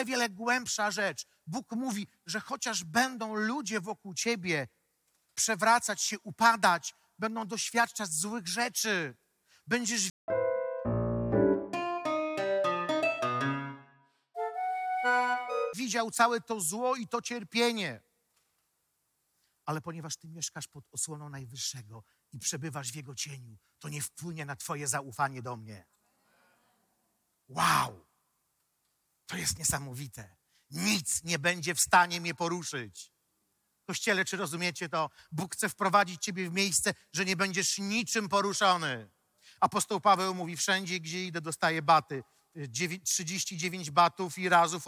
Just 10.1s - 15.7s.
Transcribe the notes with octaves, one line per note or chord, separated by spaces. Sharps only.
B4 C5 E5
A#1
G3 C#4 D4 E4 G4 A4
F4
D#4
G3
F3
D#4
E5
B2
C#3
A4 F5 A5
F#5
B3 B4 F#6
A#4 B4 C#5 D#6